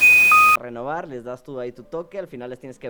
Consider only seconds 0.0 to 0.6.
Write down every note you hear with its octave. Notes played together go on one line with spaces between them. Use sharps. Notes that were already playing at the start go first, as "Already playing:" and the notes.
Already playing: D#7
D#6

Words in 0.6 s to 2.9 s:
renovar, les das tú ahí tu toque, al final les tienes que